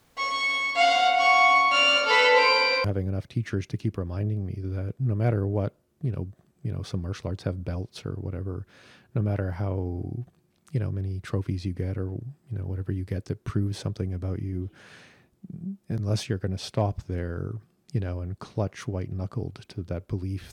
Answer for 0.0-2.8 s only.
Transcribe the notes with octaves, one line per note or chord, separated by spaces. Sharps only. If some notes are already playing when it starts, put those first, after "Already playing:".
C#6
F5 F#5
C#6
D5 F6
A4 B4
C5 D7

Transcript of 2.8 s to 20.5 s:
having enough teachers to keep reminding me that no matter what you know you know some martial arts have belts or whatever. No matter how you know many trophies you get or you know whatever you get that proves something about you, unless you're going to stop there, you know, and clutch white knuckled to that belief